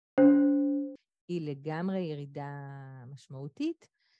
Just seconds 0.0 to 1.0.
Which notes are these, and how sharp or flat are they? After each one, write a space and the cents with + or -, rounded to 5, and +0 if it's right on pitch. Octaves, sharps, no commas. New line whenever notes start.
D4 -45 C5 +0